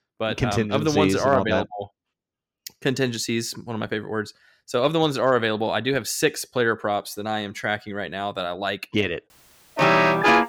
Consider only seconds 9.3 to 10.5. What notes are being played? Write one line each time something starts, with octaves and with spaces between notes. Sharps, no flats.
B2 E3 G3 D#4 C#5 E5
A#3 E4 F4 G#4 B4 A5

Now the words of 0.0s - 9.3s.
But um, of the ones that are available, contingencies one of my favorite words. So of the ones that are available, I do have six player props that I am tracking right now that I like Get it.